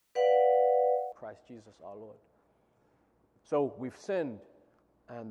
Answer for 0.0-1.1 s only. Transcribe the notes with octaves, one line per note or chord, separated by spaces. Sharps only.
B4 D5 F5 F#5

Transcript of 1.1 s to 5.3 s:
Christ Jesus our Lord. So we've sinned, and